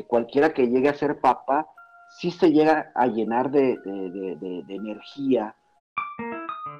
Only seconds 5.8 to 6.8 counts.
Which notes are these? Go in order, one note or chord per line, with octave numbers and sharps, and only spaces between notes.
D6
A#3
E4
D#6
D3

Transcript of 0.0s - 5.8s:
cualquiera que llegue a ser papa, sí se llega a llenar de, de- energía.